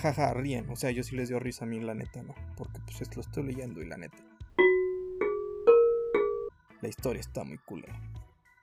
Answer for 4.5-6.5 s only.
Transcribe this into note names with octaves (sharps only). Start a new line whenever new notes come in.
F#4
G#4
A#4
G#4